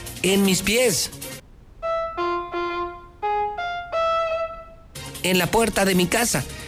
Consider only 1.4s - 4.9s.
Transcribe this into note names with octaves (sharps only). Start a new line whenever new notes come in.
E5
F4
F4
G#4
F5
E5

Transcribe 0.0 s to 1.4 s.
en mis pies,